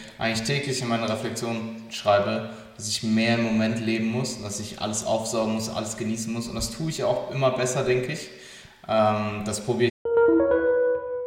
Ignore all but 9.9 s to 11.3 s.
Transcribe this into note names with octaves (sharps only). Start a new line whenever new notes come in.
A#4
A#4
E4
C#5
B4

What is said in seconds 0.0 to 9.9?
eigentlich täglich in meine Reflexion schreibe, dass ich mehr im Moment leben muss, dass ich alles aufsaugen muss, alles genießen muss und das tue ich auch immer besser, denke ich. Ähm, das probiere